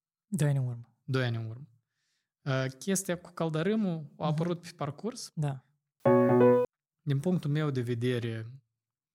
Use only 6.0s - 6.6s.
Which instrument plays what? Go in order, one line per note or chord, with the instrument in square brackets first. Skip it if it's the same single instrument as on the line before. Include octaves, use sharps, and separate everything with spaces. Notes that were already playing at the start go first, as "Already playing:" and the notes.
[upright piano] B2 C#5
B2
B4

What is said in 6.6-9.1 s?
Din punctul meu de vedere,